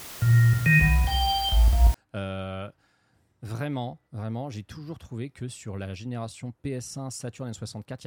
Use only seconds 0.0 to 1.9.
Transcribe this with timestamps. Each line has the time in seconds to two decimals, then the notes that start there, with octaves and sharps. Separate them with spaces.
0.22 A#2
0.66 D#3
0.81 B1
1.07 G5
1.52 A1
1.73 A#1